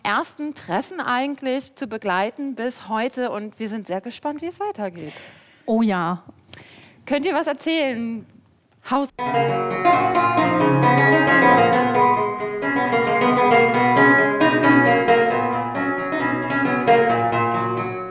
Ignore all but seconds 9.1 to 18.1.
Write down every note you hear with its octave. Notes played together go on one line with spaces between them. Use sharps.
B3
C#3
A#3
F#3
F#3
F4
A#2 F#4
A#2 F4
F3 D#4
C#3
C#3 B3
C#4
G#3
D#4
F3 C#4
B3
A#2
A#3
A#2 B3
G#3 B3
G#3
G#3
B2 C#4
B3
B2
A#3
G#3 A#3
B3
G#3
B3
B2 A#3
B2 B3
G#3 C#4
G#3
B2 D#4
B2 C#4
F#3 A#3
F#3 A#3
A#2 B3
A#2
F#3 C#4
F#3
D#4
B2 C#4
B2
C#4
F#3 B3
F#3 A#3
A#2
A#2
F#3
F#3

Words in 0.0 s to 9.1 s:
ersten Treffen eigentlich zu begleiten bis heute. Und wir sind sehr gespannt, wie es weitergeht. Oh ja. Könnt ihr was erzählen? House